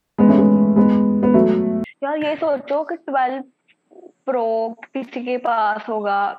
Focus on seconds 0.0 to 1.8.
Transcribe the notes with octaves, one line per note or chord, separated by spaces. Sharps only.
G#3 B3
A3 C#4
G#3 B3
G#3 B3
B3
F#3 A3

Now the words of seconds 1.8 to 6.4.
यार ये सोचो कि ट्वेल्व प्रो किसी के पास होगा